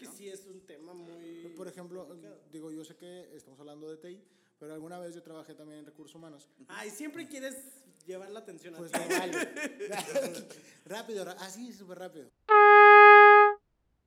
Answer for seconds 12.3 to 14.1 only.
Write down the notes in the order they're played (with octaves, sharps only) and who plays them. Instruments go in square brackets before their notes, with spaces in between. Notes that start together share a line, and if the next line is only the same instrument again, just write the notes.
[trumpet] G#4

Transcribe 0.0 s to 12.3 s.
que sí es un tema muy... Por ejemplo, delicado. digo, yo sé que estamos hablando de TI, pero alguna vez yo trabajé también en recursos humanos. Ay, siempre quieres llevar la atención a Pues ti. me vale. rápido, ra- así, súper rápido.